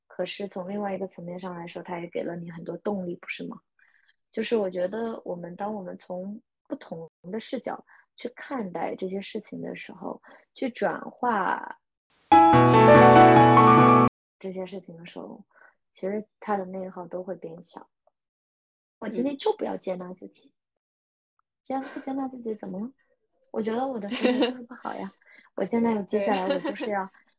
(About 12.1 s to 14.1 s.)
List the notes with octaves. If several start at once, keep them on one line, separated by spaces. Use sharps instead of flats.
E4 G#5
B2
A3 A5
D5
B2
F#5
E4 F#5
B2 G#5
A3 C#6
D6
B2 D6
D6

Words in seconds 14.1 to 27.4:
这些事情的时候，其实它的内耗都会变小。我今天就不要接纳自己，这样不接纳自己怎么了？我觉得我的身体就是不好呀。我现在接下来我就是要